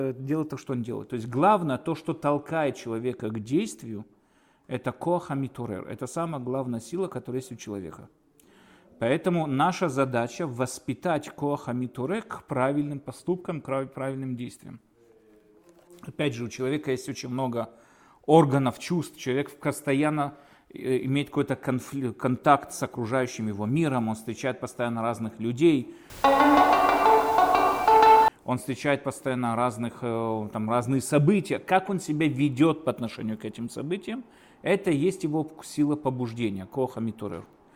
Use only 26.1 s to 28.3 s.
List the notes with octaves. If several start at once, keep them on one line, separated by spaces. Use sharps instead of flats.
C#4
D4
F#4
G4
G4
A4
F#4
G4
A4
A4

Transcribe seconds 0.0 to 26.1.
делать то, что он делает. То есть главное, то, что толкает человека к действию– это коха митурер. Это самая главная сила, которая есть у человека. Поэтому наша задача воспитать коха митуре к правильным поступкам, к правильным действиям. Опять же, у человека есть очень много органов чувств. Человек постоянно э, имеет какой-то контакт с окружающим его миром, он встречает постоянно разных людей,